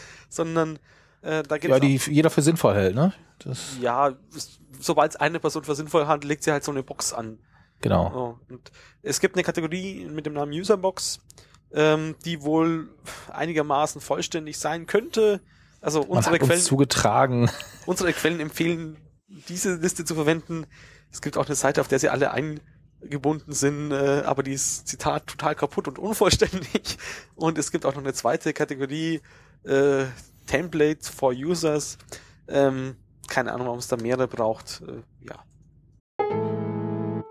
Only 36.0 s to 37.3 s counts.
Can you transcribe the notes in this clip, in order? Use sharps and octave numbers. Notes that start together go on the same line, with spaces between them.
G#4
A2 E3 G#3 A4